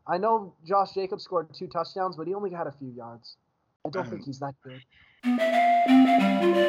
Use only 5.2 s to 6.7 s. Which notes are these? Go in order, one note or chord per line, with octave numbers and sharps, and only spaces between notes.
B3
E5
F5
C4
F5
G3
F4
D5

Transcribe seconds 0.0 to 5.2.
I know Josh Jacobs scored two touchdowns, but he only had a few yards. I don't think he's that good.